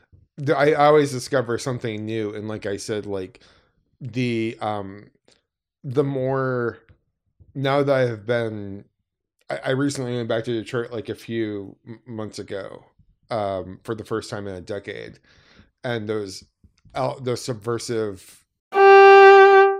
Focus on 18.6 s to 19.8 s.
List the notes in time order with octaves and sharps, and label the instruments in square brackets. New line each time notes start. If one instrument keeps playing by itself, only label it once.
[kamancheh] G4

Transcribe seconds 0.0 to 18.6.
the, I always discover something new. And like I said, like the, um, the more now that I have been, I, I recently went back to Detroit like a few months ago, um, for the first time in a decade. And those, those subversive